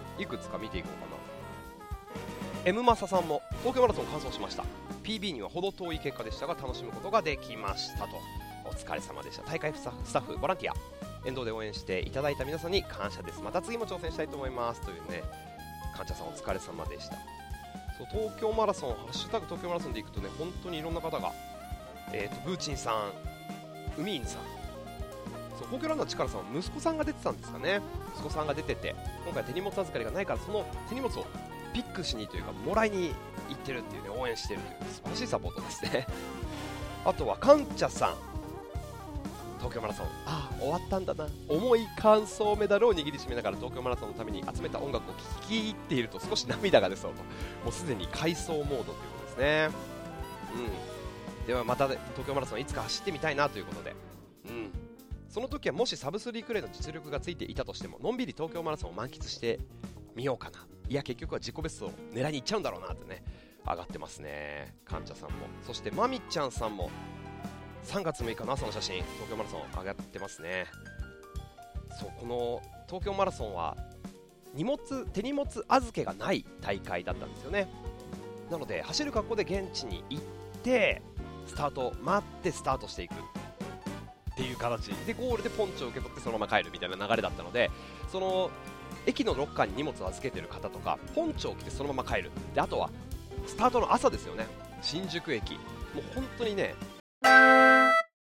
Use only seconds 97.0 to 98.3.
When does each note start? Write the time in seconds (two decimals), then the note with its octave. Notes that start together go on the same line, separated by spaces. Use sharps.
97.24 A3 C4 E5 G5 G6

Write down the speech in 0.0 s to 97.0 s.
いくつか見ていこうかな。M マサさんも東京マラソン完走しました。PB には程遠い結果でしたが楽しむことができましたと。お疲れ様でした。大会スタッフボランティア。沿道で応援していただいた皆さんに感謝です。また次も挑戦したいと思います。というね感謝さんお疲れ様でした。そう東京マラソン、ハッシュタグ東京マラソンでいくとね本当にいろんな方が、えーと、ブーチンさん、ウミーンさん、そう東京ランナー力さんは息子さんが出てたんですかね、息子さんが出てて、今回手荷物預かりがないから、その手荷物をピックしにというか、もらいに行ってるっていうね、応援してるという素晴らしいサポートですね。あとはカンチャさん、東京マラソン、ああ、終わったんだな、重い完走メダルを握りしめながら東京マラソンのために集めた音楽を聴き入っていると少し涙が出そうと、もうすでに回走モードということですね。うん、ではまた東京マラソンいつか走ってみたいなということで、うん、その時はもしサブスリークレイの実力がついていたとしてものんびり東京マラソンを満喫してみようかな。いや結局は自己ベストを狙いに行っちゃうんだろうなってね上がってますね、かんちゃさんも、そしてまみちゃんさんも。3月6日の朝の写真東京マラソン上がってますね。そうこの東京マラソンは荷物手荷物預けがない大会だったんですよね。なので走る格好で現地に行ってスタート待ってスタートしていくっていう形。でゴールでポンチを受け取ってそのまま帰るみたいな流れだったのでその駅のロッカーに荷物を預けてる方とかポンチョを着てそのまま帰る。であとはスタートの朝ですよね。新宿駅。もう本当にね